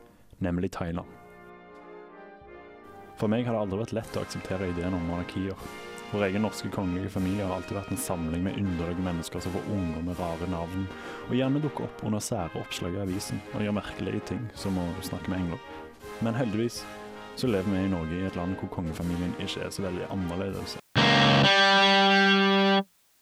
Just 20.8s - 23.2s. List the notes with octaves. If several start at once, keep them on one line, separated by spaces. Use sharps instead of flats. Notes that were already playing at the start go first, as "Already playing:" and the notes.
C#2 A#3
G3